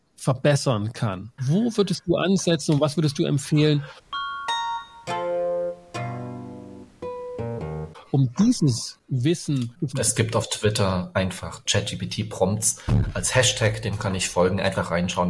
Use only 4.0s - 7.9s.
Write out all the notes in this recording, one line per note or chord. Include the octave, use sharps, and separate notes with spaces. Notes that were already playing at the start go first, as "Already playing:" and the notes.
C#6 F6 F#6
A#5
F3 F4 A4
G2 B2 F4
B4
A#2
D#2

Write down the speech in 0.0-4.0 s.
verbessern kann. Wo würdest du ansetzen und was würdest du empfehlen,